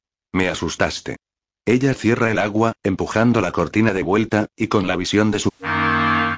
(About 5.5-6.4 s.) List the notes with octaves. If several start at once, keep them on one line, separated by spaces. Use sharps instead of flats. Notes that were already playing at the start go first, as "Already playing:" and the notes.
F#2 D#3 A#3 D#4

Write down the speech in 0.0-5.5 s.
Me asustaste. Ella cierra el agua, empujando la cortina de vuelta, y con la visión de su